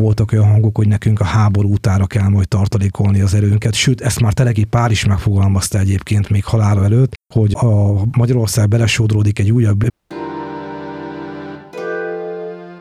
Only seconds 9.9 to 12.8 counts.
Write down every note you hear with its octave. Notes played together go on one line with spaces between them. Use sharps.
E2 D3 G3 E4 F4 A#4 A#5
F3 F4 G4 A4 B4 D#5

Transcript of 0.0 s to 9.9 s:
voltak olyan hangok, hogy nekünk a háború utára kell majd tartalékolni az erőnket, sőt, ezt már Teleki Pár is megfogalmazta egyébként még halála előtt, hogy a Magyarország belesodródik egy újabb